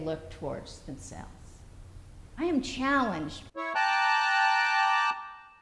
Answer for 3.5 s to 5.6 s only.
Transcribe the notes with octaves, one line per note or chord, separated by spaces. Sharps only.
E4 C#5
G5 A5 A#5 D6 F#6